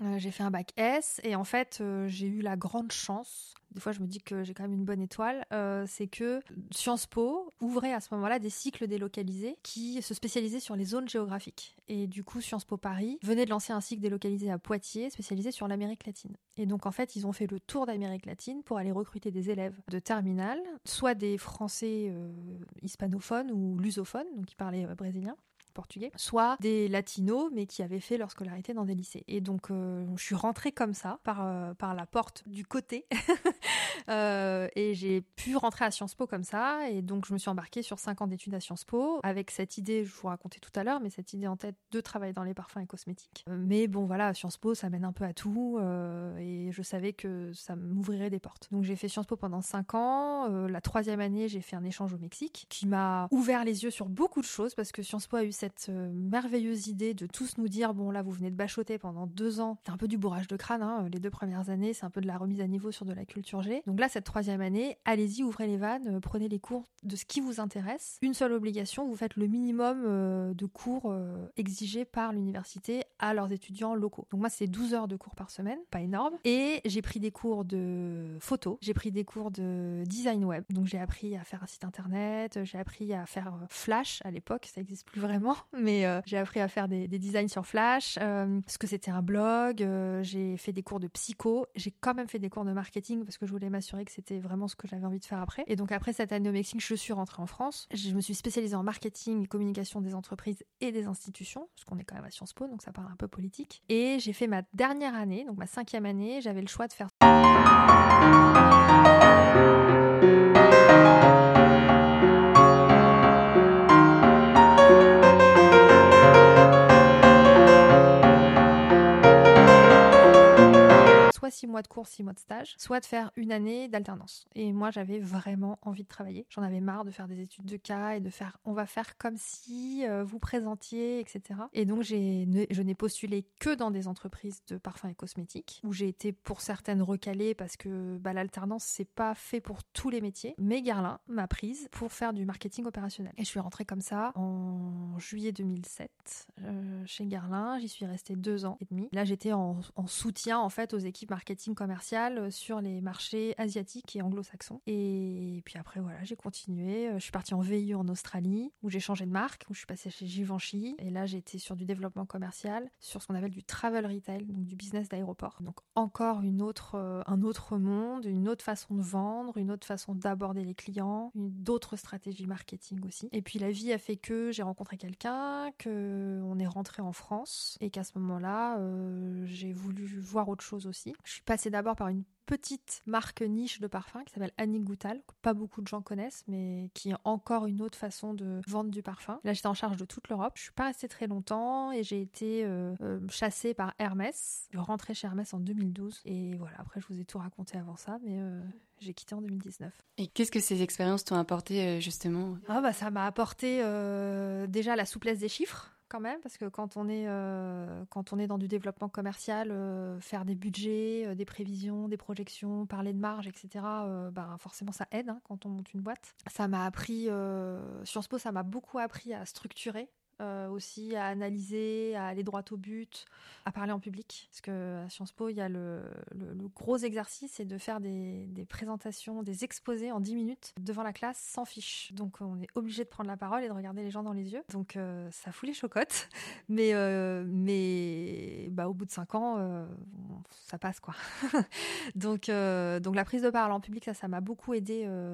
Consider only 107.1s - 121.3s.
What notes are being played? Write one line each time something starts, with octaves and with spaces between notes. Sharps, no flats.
D#2 A#5
C6
F1
D#6
F1 C#6
C6
D#3
C#6
F2 D#6
C#6
D#3 A#5
D#5
F#1 D#5
C3
C3
F#3
C2 D#5
C5
D#3 D#5
G#5
C#3 A#5
D#2
D#2
F#3
C#3 C#6
C#2
C#2
F#3
D#3 C6
D#2
D#2 A#5
C#5
F#3
C#5
F#2 C5
C5
F3 C5
A#4
F#1 C5
C5
C#3
A#4
C#3 C5
C#5
D#2 C5
D#2 C5
C#5
F3
C5
C#3
D#2
D#2
F3
C#3 A#4
A#4
C#2
C5
A#4
C#2 C5
C#5
F3
C#5
A#2 C5
C#5
C2 C5
A#4